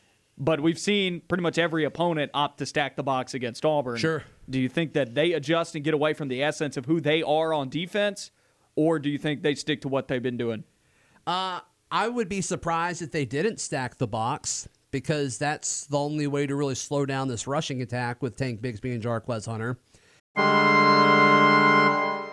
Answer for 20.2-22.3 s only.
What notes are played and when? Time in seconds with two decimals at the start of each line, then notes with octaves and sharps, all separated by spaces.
20.37 D3 G3 G#3 C6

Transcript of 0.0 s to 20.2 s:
But we've seen pretty much every opponent opt to stack the box against Auburn. Sure. Do you think that they adjust and get away from the essence of who they are on defense, or do you think they stick to what they've been doing? Uh, I would be surprised if they didn't stack the box because that's the only way to really slow down this rushing attack with Tank Bigsby and Jarquez Hunter.